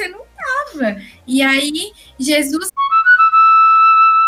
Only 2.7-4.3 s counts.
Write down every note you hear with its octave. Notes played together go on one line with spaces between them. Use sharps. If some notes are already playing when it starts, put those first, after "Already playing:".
C#6
E6
F#6
E6
E6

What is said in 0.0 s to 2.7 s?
você não tava. E aí, Jesus,